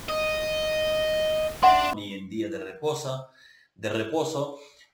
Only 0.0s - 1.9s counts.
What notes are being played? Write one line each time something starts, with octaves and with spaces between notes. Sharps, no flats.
D#5
D4 E5 F#5 C6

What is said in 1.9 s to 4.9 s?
ni en día de de reposo.